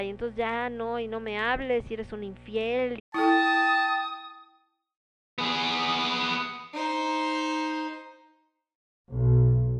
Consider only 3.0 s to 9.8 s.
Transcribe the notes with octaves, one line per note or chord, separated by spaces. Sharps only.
E4 A4 G5 A5 D#6
B3 G#4
D#4 C5
B1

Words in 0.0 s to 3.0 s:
y entonces ya no, y no me hables, y eres un infiel,